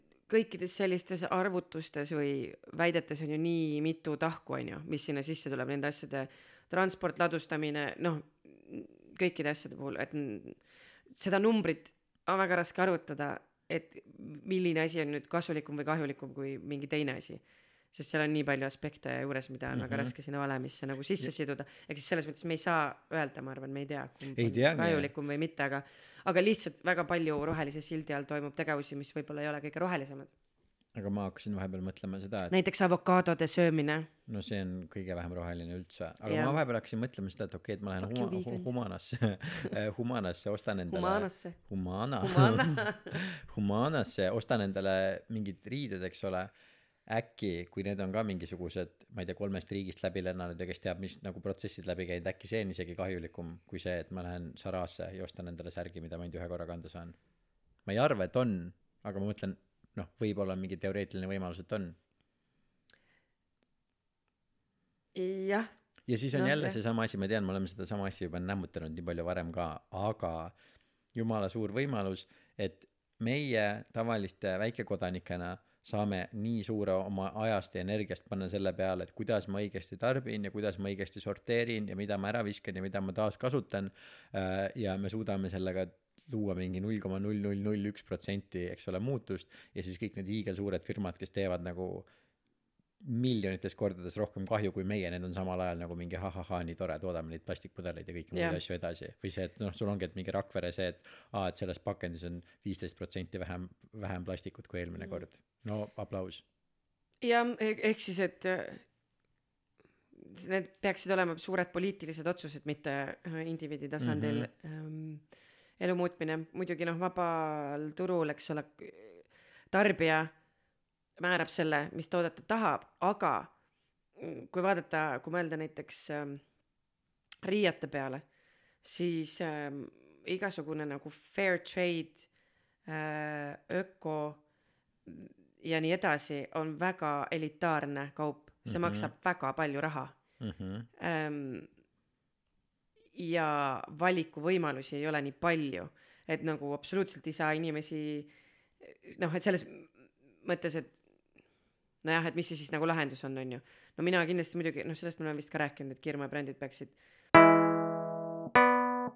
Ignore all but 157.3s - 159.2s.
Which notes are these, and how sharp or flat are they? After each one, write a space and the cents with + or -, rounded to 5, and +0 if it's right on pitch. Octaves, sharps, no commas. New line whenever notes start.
E3 -5 G#3 +0 E4 +0
B3 +0 D5 +5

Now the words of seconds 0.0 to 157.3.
kõikides sellistes arvutustes või väidetes on ju nii mitu tahku, on ju, mis sinna sisse tuleb, nende asjade transport, ladustamine, noh, kõikide asjade puhul, et seda numbrit on väga raske arvutada, et milline asi on nüüd kasulikum või kahjulikum kui mingi teine asi. Sest seal on nii palju aspekte juures, mida on mm -hmm. väga Mhm. raske sinna valemisse nagu sisse siduda, ehk siis selles mõttes me ei saa öelda, ma arvan, me ei tea, kumb Ei on teagi, jah. kahjulikum või mitte, aga aga lihtsalt väga palju rohelise sildi all toimub tegevusi, mis võib-olla ei ole kõige rohelisemad. aga ma hakkasin vahepeal mõtlema seda, et näiteks avokaadode söömine. no see on kõige vähem roheline üldse, aga Jah. ma vahepeal hakkasin mõtlema seda, et okei okay,, et ma lähen huma- vegans. Humanasse, Humanasse, ostan endale Humanasse. Humana Humana. Humanasse, ostan endale mingid riided, eks ole. äkki, kui need on ka mingisugused, ma ei tea, kolmest riigist läbi lennanud ja kes teab, mis nagu protsessid läbi käinud, äkki see on isegi kahjulikum kui see, et ma lähen Saraasse ja ostan endale särgi, mida ma ainult ühe korra kanda saan. ma ei arva, et on, aga ma mõtlen, noh, võib-olla on mingi teoreetiline võimalus, et on. Jah, ja siis on no, jälle seesama asi, ma tean, me oleme sedasama asja juba nämmutanud nii palju varem ka, aga jumala suur võimalus, et meie tavaliste väikekodanikena saame nii suure oma ajast ja energiast panna selle peale, et kuidas ma õigesti tarbin ja kuidas ma õigesti sorteerin ja mida ma ära viskan ja mida ma taaskasutan. ja me suudame sellega luua mingi null koma null null null üks protsenti, eks ole, muutust ja siis kõik need hiigelsuured firmad, kes teevad nagu miljonites kordades rohkem kahju kui meie, need on samal ajal nagu mingi ha-ha-ha, nii tore, toodame neid plastikpudeleid ja kõiki muid Jah. asju edasi. või see, et noh, sul ongi, et mingi Rakvere see, et aa, et selles pakendis on viisteist protsenti vähem, vähem plastikut kui eelmine kord. no aplaus. jah, ehk siis, et need peaksid olema suured poliitilised otsused, mitte äh, indiviidi tasandil mm -hmm. elu muutmine. muidugi noh, vabal turul, eks ole, tarbija määrab selle, mis toodet ta tahab, aga mm, kui vaadata, kui mõelda näiteks ähm, riiete peale, siis ähm, igasugune nagu fair trade äh,, öko ja nii edasi on väga elitaarne kaup, see mm. -hmm. maksab väga palju raha ähm,. ja valikuvõimalusi ei ole nii palju, et nagu absoluutselt ei saa inimesi noh, et selles mõttes, et nojah, et mis see siis nagu lahendus on, on ju. no mina kindlasti muidugi, noh, sellest me oleme vist ka rääkinud, et kiirmabrändid peaksid,